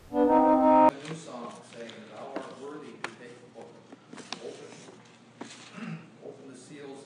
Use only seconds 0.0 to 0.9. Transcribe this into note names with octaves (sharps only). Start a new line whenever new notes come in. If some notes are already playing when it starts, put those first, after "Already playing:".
B3 D4
C4 D#4
C4 D#4
C4 D#4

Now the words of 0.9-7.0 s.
a new song, saying, Thou art worthy to take the book, open, open the seals